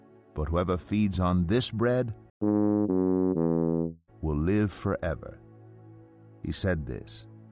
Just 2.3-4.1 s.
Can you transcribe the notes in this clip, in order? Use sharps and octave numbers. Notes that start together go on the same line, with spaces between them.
G#2
F#2
E2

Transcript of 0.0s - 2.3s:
but whoever feeds on this bread